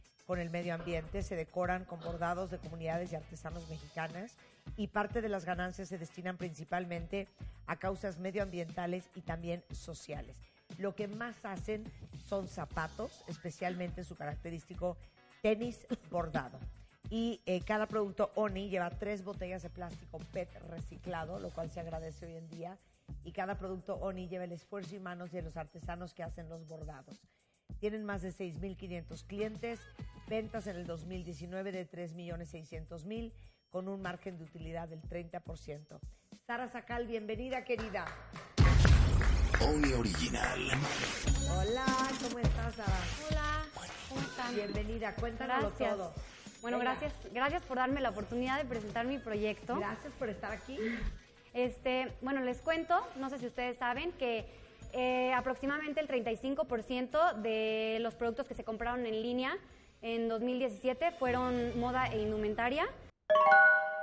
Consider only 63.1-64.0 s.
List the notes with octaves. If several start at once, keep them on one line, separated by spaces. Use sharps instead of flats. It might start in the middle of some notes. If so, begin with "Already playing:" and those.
D#5
C#6
B5
G5
F#6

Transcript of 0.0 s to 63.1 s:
Con el medio ambiente, se decoran con bordados de comunidades y artesanos mexicanas y parte de las ganancias se destinan principalmente a causas medioambientales y también sociales. Lo que más hacen son zapatos, especialmente su característico tenis bordado. Y eh, cada producto ONI lleva tres botellas de plástico PET reciclado, lo cual se agradece hoy en día. Y cada producto ONI lleva el esfuerzo y manos de los artesanos que hacen los bordados. Tienen más de 6.500 clientes, ventas en el 2019 de 3.600.000 con un margen de utilidad del 30%. Sara Sacal, bienvenida querida. Oni Original. Hola, ¿cómo estás Sara? Hola, ¿cómo están? Bienvenida, cuéntanoslo Gracias. todo. Bueno, Venga. gracias, gracias por darme la oportunidad de presentar mi proyecto. Gracias por estar aquí. Este, bueno, les cuento, no sé si ustedes saben que eh, aproximadamente el 35% de los productos que se compraron en línea en 2017 fueron moda e indumentaria.